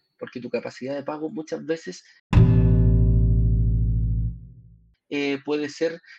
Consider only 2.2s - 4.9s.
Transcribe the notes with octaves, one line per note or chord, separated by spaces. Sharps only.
A1 B2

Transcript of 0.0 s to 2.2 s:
porque tu capacidad de pago muchas veces